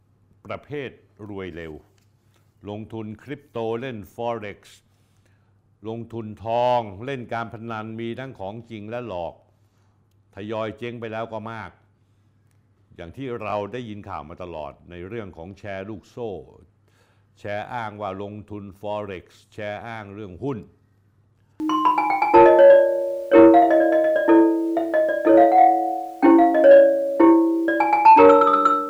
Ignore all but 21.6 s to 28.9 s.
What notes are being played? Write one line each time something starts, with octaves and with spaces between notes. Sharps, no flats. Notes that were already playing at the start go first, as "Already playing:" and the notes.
Already playing: D#4
C6
B5
G#5
G5
G#5
F4 A#4 C#5 A5
D#5
C#5
D5
E4 G4 A#4 C#5
F5
E5
D#5
D5
D#5
D#5
D5
E4 A4 C5 D5
E5
D#5
D5
E4 A4 C#5 D#5
F5
E5
F#5
F5
C#4 E4 G4 C5 G5
F5
D#5
C#5
D5
E4 G4 C5
D5
G#5
G#5
A5
D4 G4 A#4 C#5 A#5
E6
E6
D#6
E6
E6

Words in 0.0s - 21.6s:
ประเภทรวยเร็ว ลงทุนคริปโตเล่น Forex ลงทุนทองเล่นการพนันมีทั้งของจริงและหลอกทยอยเจ๊งไปแล้วก็มากอย่างที่เราได้ยินข่าวมาตลอดในเรื่องของแชร์ลูกโซ่ แชร์อ้างว่าลงทุน Forex แชร์อ้างเรื่องหุ้น